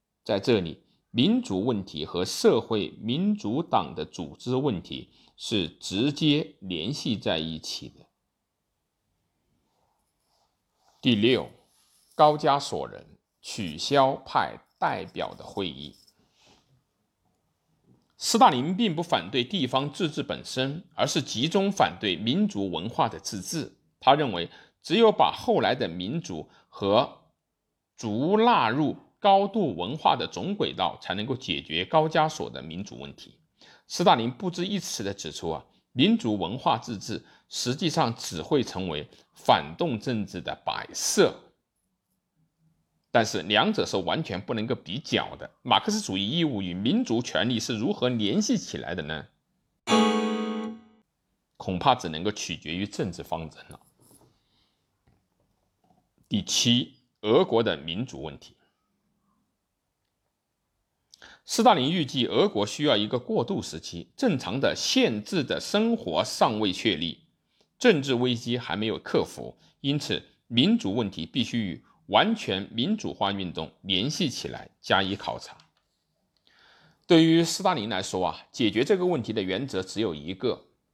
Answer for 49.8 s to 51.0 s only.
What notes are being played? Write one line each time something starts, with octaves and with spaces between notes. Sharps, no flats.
G#3 A3 B3 C#4 D#4 E4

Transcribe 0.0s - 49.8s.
在这里，民主问题和社会民主党的组织问题是直接联系在一起的。第六，高加索人取消派代表的会议。斯大林并不反对地方自治本身，而是集中反对民族文化的自治。他认为，只有把后来的民族和族纳入高度文化的总轨道，才能够解决高加索的民主问题。斯大林不止一次的指出啊。民族文化自治实际上只会成为反动政治的摆设，但是两者是完全不能够比较的。马克思主义义务与民族权利是如何联系起来的呢？